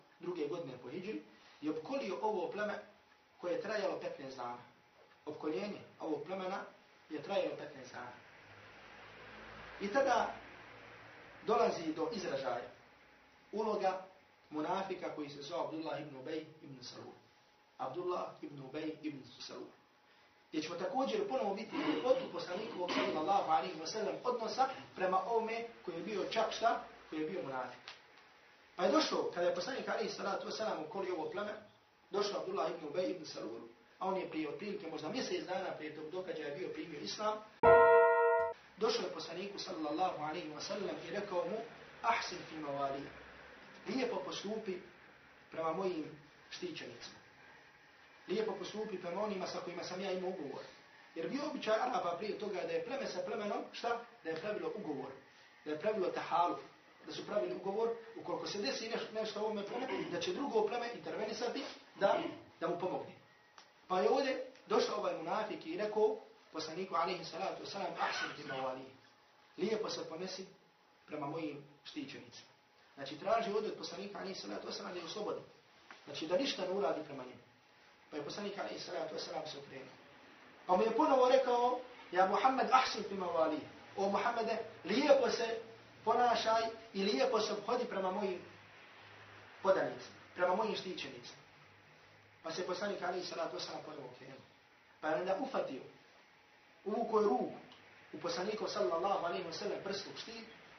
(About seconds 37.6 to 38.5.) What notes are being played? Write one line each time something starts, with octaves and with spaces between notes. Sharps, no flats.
A#4 E5 C6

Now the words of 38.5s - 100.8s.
došao je poslaniku sallallahu alaihi wa sallam i rekao mu, ahsin fi mawali, lijepo postupi prema mojim štićenicima. Lijepo postupi prema onima sa kojima sam ja imao ugovor. Jer bio običaj Araba prije toga da je pleme sa plemenom, šta? Da je pravilo ugovor. Da je pravilo tahaluf. Da su pravili ugovor, ukoliko se desi nešto, nešto ovome pleme, da će drugo pleme intervenisati da, da mu pomogne. Pa je ovdje došao ovaj munafik i rekao poslaniku alaihi salatu wasalam, ahsan ti mawali. Lijepo se ponesi prema mojim štićenicima. Znači traži ovdje od poslanika alaihi salatu wasalam da je oslobodi. Znači da ništa ne uradi prema njim. Pa je poslanik alaihi salatu wasalam se okrenuo. Pa mu je ponovo rekao, ja Muhammed ahsin prima vali. O Muhammede, lijepo se ponašaj i lijepo se obhodi prema mojim podanicima, prema mojim štićenicima. Pa se poslanik Ali salatu wasalam ponovo krenuo. Pa je onda ufatio, uvukoj ruku u poslaniku sallallahu alaihi wa sallam prstu štit